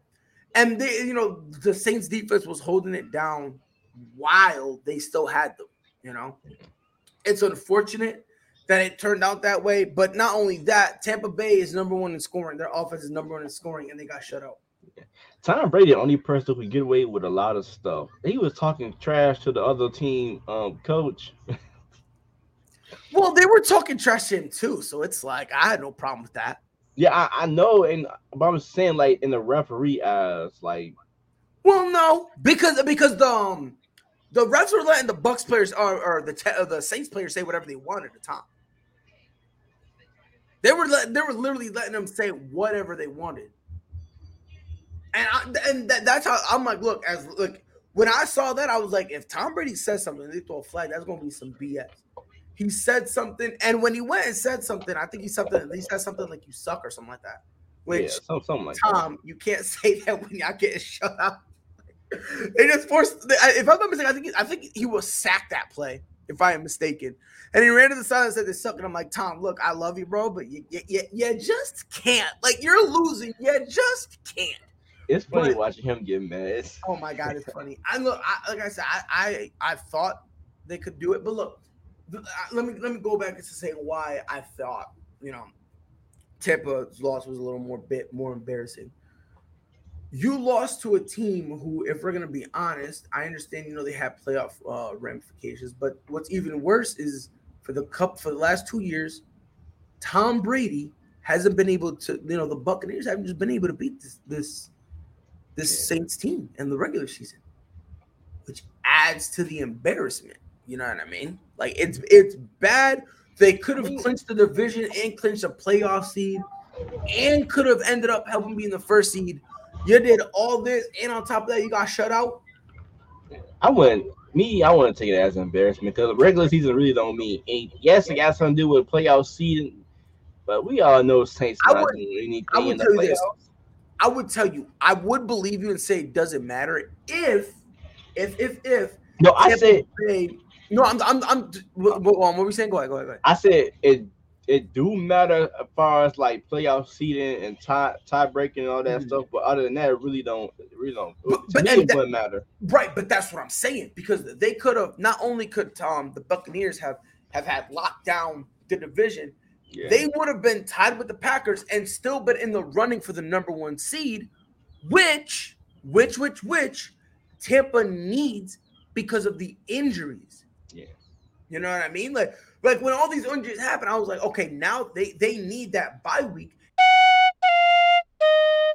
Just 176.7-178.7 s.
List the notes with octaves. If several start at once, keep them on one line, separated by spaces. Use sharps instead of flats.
F#5
F#5
F5
D#5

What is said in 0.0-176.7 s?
and they, you know, the Saints defense was holding it down while they still had them. You know, it's unfortunate that it turned out that way, but not only that, Tampa Bay is number one in scoring. Their offense is number one in scoring, and they got shut out. Tom Brady, the only person who could get away with a lot of stuff. He was talking trash to the other team um, coach. Well, they were talking trash to him too, so it's like I had no problem with that. Yeah, I, I know, and but I'm saying like in the referee eyes, like Well, no, because because the um, the refs were letting the Bucks players or, or the te- or the Saints players say whatever they wanted at the time. They were let, they were literally letting them say whatever they wanted, and I, and that, that's how I'm like, look, as look when I saw that, I was like, if Tom Brady says something, they throw a flag, that's gonna be some BS. He said something, and when he went and said something, I think he something he said something like "you suck" or something like that. Which yeah, something like that. Tom, you can't say that when y'all get shut out. They just forced. If I'm not mistaken, I think I think he was sacked that play. If I am mistaken, and he ran to the side and said they suck. And I'm like, Tom, look, I love you, bro, but you you, you, you just can't. Like you're losing. You just can't. It's funny but- watching him get mad. Oh my god, it's funny. I look, I, like I said, I, I I thought they could do it, but look, uh, let me let me go back to saying why I thought you know Tampa's loss was a little more bit more embarrassing. You lost to a team who, if we're gonna be honest, I understand you know they have playoff uh, ramifications, but what's even worse is for the cup for the last two years, Tom Brady hasn't been able to. You know the Buccaneers haven't just been able to beat this this this Yeah. Saints team in the regular season, which adds to the embarrassment. You know what I mean? Like it's it's bad. They could have clinched the division and clinched a playoff seed, and could have ended up helping be in the first seed. You did all this, and on top of that, you got shut out. I wouldn't. Me, I want to take it as an embarrassment because regular season really don't mean anything. Yes, it got something to do with playoff seeding, but we all know Saints I not would- doing anything I would in the tell you this. playoffs. I would tell you, I would believe you and say it doesn't matter if, if, if, if. No, I said, Bay- no, I'm, I'm, I'm. What, what, what were we saying? Go ahead, go ahead, go ahead. I said it. It do matter as far as like playoff seeding and tie tie breaking and all that Mhm. stuff, but other than that, it really don't. It really don't. But- but- me, it that- wouldn't matter. Right, but that's what I'm saying because they could have not only could um the Buccaneers have have had locked down the division, Yeah. they would have been tied with the Packers and still been in the running for the number one seed, which which which which Tampa needs because of the injuries. Yeah. You know what I mean? Like like when all these injuries happen, I was like, okay, now they they need that bye week.